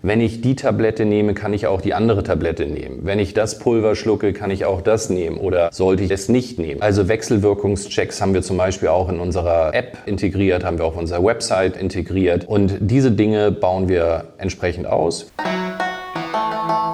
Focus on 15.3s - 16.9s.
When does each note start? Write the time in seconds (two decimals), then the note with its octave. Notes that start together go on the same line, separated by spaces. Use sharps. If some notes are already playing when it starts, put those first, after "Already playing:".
15.39 D#4
15.45 F#3 E4
15.80 F#4
16.15 E3 B3
16.34 A3
16.51 A3
16.69 A3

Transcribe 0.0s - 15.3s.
Wenn ich die Tablette nehme, kann ich auch die andere Tablette nehmen. Wenn ich das Pulver schlucke, kann ich auch das nehmen oder sollte ich es nicht nehmen. Also Wechselwirkungschecks haben wir zum Beispiel auch in unserer App integriert, haben wir auf unserer Website integriert und diese Dinge bauen wir entsprechend aus.